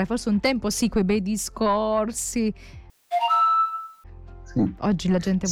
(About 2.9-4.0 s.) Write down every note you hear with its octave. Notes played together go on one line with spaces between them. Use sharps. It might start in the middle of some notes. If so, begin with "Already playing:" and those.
F5
A#5
E6